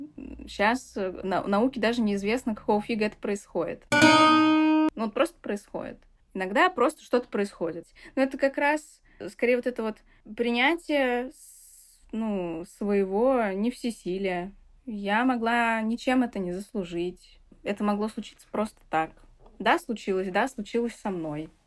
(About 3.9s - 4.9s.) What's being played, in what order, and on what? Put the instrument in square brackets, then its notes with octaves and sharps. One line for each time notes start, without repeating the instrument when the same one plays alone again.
[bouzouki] D4
D#4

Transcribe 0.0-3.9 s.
Сейчас на науке даже неизвестно, какого фига это происходит.